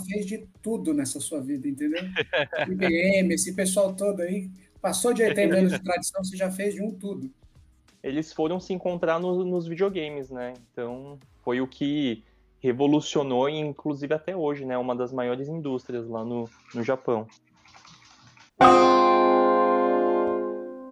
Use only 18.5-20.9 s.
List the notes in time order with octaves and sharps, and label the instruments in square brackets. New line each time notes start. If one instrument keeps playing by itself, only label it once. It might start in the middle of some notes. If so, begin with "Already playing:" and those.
[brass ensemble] G#3 D4 F4 [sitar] C4 [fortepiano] F#5 D#6